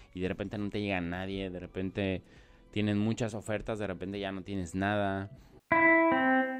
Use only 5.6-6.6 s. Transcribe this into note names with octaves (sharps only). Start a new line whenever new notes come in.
E4
C4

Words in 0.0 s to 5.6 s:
y de repente no te llega nadie, de repente tienes muchas ofertas, de repente ya no tienes nada.